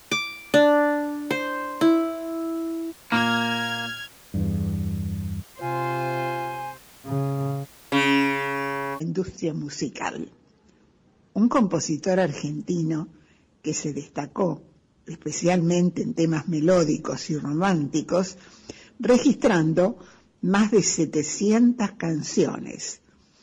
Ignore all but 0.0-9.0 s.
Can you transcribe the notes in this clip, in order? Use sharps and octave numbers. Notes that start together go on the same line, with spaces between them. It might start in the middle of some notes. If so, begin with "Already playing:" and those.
D6
D4
C5
E4
A#2 A#3 F6 G#6
E2 G2
C3 F4 C5 G#5
C#3
C#3